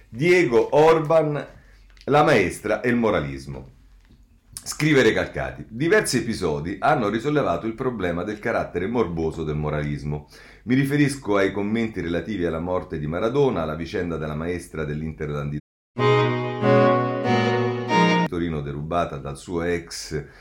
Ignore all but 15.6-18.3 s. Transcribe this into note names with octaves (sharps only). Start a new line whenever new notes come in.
B2 G#3 D#4
B2 G#3 C#4 F#4
A#2 G#3 B3 F#4 A#4
F3 G#3 D#4 A#4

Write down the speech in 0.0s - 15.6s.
Diego Orban, la maestra e il moralismo. Scrivere Calcati. Diversi episodi hanno risollevato il problema del carattere morboso del moralismo. Mi riferisco ai commenti relativi alla morte di Maradona, alla vicenda della maestra dell'Inter di